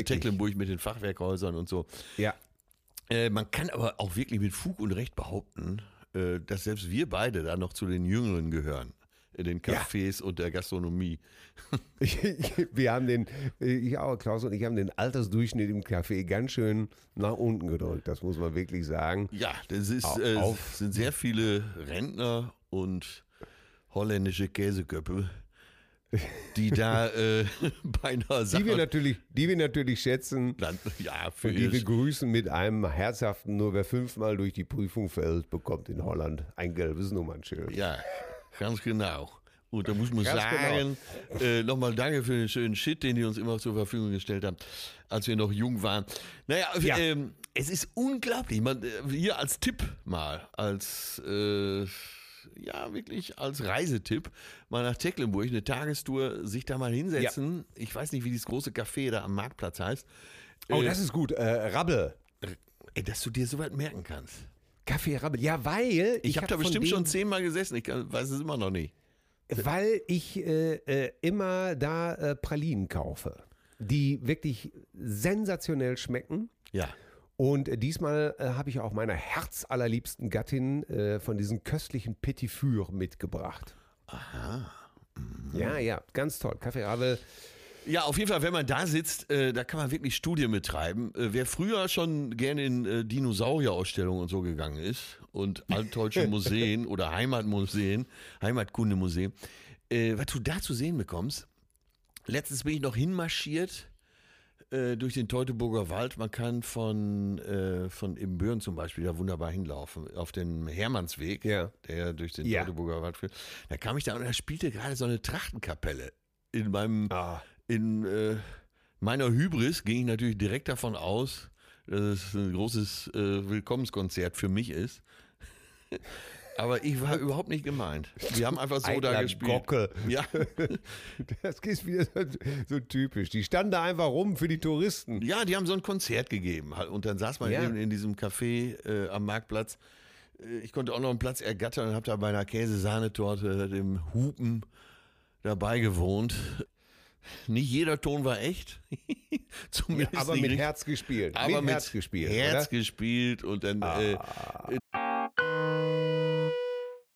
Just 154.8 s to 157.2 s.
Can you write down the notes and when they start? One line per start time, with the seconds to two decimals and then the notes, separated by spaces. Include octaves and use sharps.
154.94 A#3 C#4 G4
155.39 D#3 B4 C6 F#6